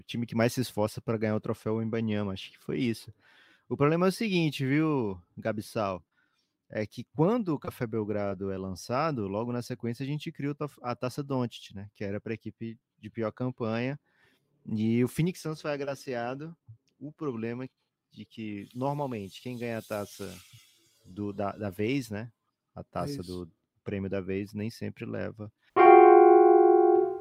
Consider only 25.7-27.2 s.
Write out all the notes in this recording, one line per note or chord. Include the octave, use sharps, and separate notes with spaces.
F4 F#4 G#4 F5 G5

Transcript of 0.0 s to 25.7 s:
time que mais se esforça para ganhar o troféu em Banyama. Acho que foi isso. O problema é o seguinte, viu, Gabsal? É que quando o Café Belgrado é lançado, logo na sequência a gente ta- a taça Doncic, né? Que era para a equipe de pior campanha. E o Phoenix Suns foi agraciado. O problema é de que normalmente quem ganha a taça do, da, da vez, né? A taça isso. do prêmio da vez nem sempre leva.